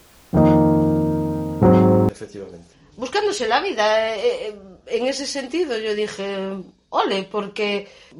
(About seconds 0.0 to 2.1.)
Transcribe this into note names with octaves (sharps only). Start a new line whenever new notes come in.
F2 D#3 A#3 D#4
G#2 F#3 C4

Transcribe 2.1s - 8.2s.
Efectivamente. buscándose la vida. eh, eh, en ese sentido yo dije, ole, porque